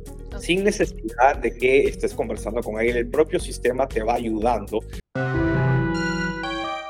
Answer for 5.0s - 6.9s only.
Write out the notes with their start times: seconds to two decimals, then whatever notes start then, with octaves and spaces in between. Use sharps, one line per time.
5.15 C3 F#5
5.34 G1 D#2 E4 B4
5.55 E3 F#3 G#5
5.94 F6
6.43 C#5 G5
6.64 D#5 D6